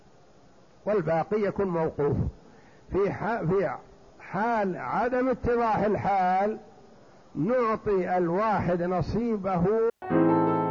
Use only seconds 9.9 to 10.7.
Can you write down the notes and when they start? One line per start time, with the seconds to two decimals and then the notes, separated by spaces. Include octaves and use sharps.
10.02 F#4
10.10 A2 E3 C4 D#4 G#4
10.29 A4
10.47 A4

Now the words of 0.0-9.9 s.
والباقي يكون موقوف. في في حال عدم اتضاح الحال نعطي الواحد نصيبه